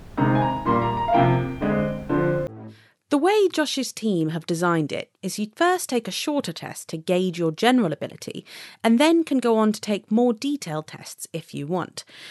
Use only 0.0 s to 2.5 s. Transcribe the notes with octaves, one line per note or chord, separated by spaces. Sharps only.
C3 D#3 G#3 C4 A#5
G#5
A#5
A#2 G3 A#3 C6
A#5
A#5
F5
C3 F3 A#3 G5
D3 G#3 C4
D3 F3 C4 C5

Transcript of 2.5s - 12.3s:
The way Josh's team have designed it is you first take a shorter test to gauge your general ability, and then can go on to take more detailed tests if you want.